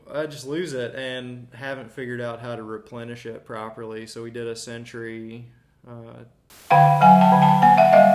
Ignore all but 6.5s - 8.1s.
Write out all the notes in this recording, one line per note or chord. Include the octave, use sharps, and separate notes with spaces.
D3 F5 G5
F#3 F#5 G#5
G5 A5
D3
G5 A5
A#3 F#5 G#5
E5 F#5
G3 D#5 F5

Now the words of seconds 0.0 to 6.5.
I just lose it and haven't figured out how to replenish it properly. So we did a century uh,